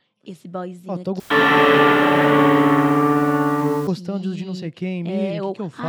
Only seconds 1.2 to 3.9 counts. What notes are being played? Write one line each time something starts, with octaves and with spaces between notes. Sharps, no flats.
D3 C#4 A4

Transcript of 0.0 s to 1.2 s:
esse boyzinho Ó, tô aqui.